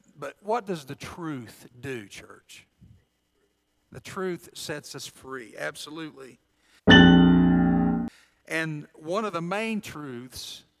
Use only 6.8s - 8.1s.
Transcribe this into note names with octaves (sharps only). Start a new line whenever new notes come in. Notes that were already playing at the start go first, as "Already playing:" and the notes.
A#1 F2 F#6 A6 F#7